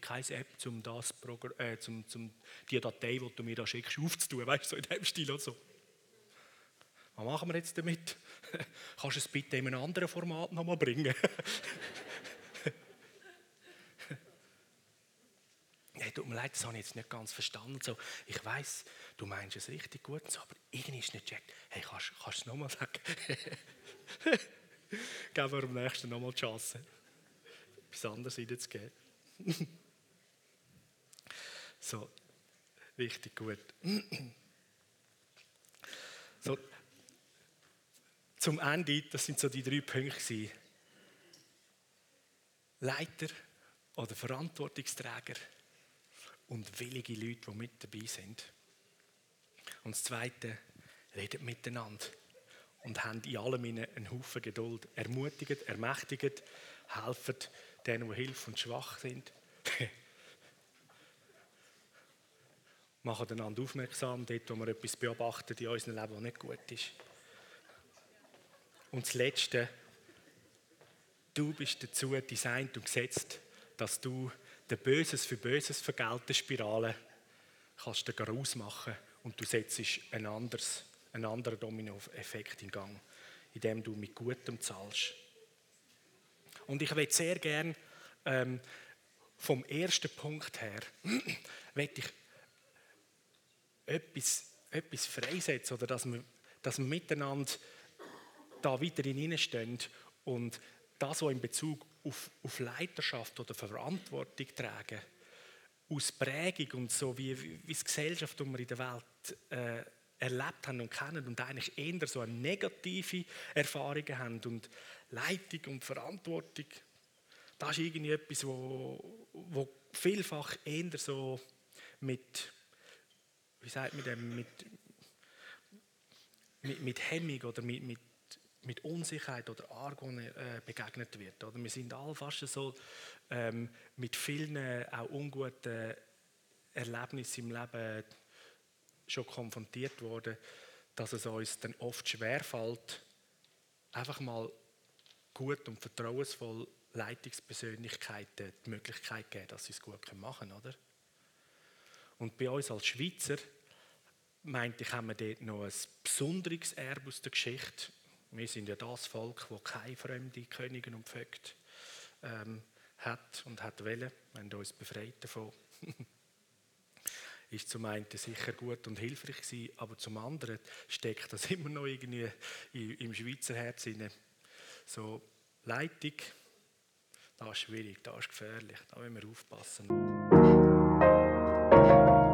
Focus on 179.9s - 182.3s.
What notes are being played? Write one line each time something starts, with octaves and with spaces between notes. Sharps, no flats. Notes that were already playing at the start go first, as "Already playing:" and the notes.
Already playing: G#2 D#3 F4
D#2 D#3 F#3 A#3
C5 D#5
C#2 C3 D#3 A#4 C#5
C#5 F5
C#5 F5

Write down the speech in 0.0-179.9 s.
keine App, um das äh, zum, zum die Datei, die du mir da schickst, aufzutun, weißt du, so in dem Stil oder so. Was machen wir jetzt damit? Kannst du es bitte in einem anderen Format nochmal bringen? Hey, tut mir leid, das habe ich jetzt nicht ganz verstanden. So, ich weiß, du meinst es richtig gut, so, aber irgendwie ist es nicht checkt. Hey, kannst, kannst du es nochmal sagen? Geben wir am nächsten nochmal die Chance, etwas anderes reinzugeben. so, richtig gut. so, zum Ende, das sind so die drei Punkte. Leiter oder Verantwortungsträger und willige Leute, die mit dabei sind. Und das Zweite, redet miteinander und haben in allem einen Haufen Geduld. Ermutigen, ermächtigen, helfen denen, die hilf und schwach sind. Machen einander aufmerksam, dort, wo wir etwas beobachten in unserem Leben, was nicht gut ist. Und das Letzte, du bist dazu designt und gesetzt, dass du der Böses für Böses vergelten Spirale kannst ausmachen und du setzt ein anderes, einen anderen Domino-Effekt in Gang, indem du mit Gutem zahlst. Und ich will sehr gern ähm, vom ersten Punkt her, ich etwas, etwas freisetzen oder dass wir, dass wir miteinander da weiter hineinstehen und das, was in Bezug auf, auf Leiterschaft oder Verantwortung tragen, aus Prägung und so, wie, wie die Gesellschaft, die wir in der Welt äh, erlebt haben und kennen und eigentlich eher so eine negative Erfahrungen haben und Leitung und Verantwortung, das ist irgendwie etwas, wo, wo vielfach eher so mit, wie sagt man dem, mit, mit, mit Hemmung oder mit, mit mit Unsicherheit oder Argon äh, begegnet wird. Oder? Wir sind alle fast so ähm, mit vielen auch unguten Erlebnissen im Leben schon konfrontiert worden, dass es uns dann oft schwerfällt, einfach mal gut und vertrauensvoll Leitungspersönlichkeiten die Möglichkeit geben, dass sie es gut machen können. Oder? Und bei uns als Schweizer, meinte ich, haben wir dort noch ein besonderes Erbe aus der Geschichte. Wir sind ja das Volk, das keine fremde Könige und Vögte ähm, hat und hat wollen. Wir haben uns befreit davon. ist zum einen sicher gut und hilfreich gewesen, aber zum anderen steckt das immer noch irgendwie im Schweizer Herz rein. So Leitung, das ist schwierig, das ist gefährlich, da müssen wir aufpassen,